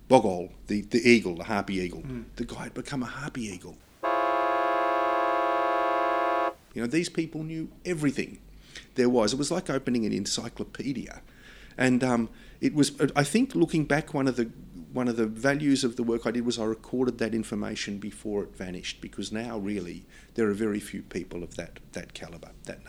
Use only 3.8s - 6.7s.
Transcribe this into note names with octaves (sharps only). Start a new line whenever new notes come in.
E4 F4 G#4 C5 C#5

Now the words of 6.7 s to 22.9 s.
You know, these people knew everything there was. It was like opening an encyclopedia. And um, it was, I think, looking back, one of the one of the values of the work I did was I recorded that information before it vanished, because now really there are very few people of that that calibre, that